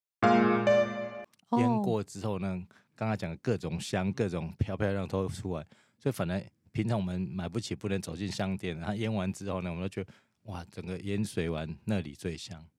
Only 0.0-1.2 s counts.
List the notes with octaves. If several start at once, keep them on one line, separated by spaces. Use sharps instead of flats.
A#2 G#3 F5
D5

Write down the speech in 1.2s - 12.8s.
腌过之后呢，刚刚讲的各种香，各种漂漂亮都出来，所以反正。平常我们买不起，不能走进香店。它腌完之后呢，我们就觉得哇，整个腌水完那里最香。